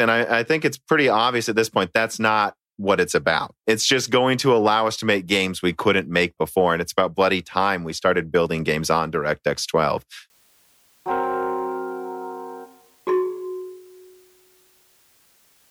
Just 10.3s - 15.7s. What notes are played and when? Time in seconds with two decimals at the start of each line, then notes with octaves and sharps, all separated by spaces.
11.06 F#3 C4 A#4
13.07 F#4 G#4 C6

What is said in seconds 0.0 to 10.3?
And I, I think it's pretty obvious at this point that's not what it's about. It's just going to allow us to make games we couldn't make before. And it's about bloody time we started building games on DirectX 12